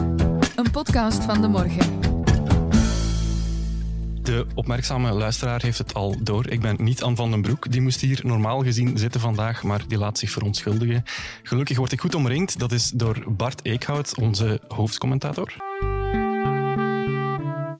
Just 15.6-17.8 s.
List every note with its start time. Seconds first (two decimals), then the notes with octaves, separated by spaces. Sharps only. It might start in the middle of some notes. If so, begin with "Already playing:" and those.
Already playing: G4
15.82 G1
16.14 A3
16.45 C#3
16.76 A3 G4
17.07 C#3
17.38 D3 E4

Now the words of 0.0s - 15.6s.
Een podcast van de morgen. De opmerkzame luisteraar heeft het al door. Ik ben niet Anne van den Broek. Die moest hier normaal gezien zitten vandaag, maar die laat zich verontschuldigen. Gelukkig word ik goed omringd. Dat is door Bart Eekhout, onze hoofdcommentator.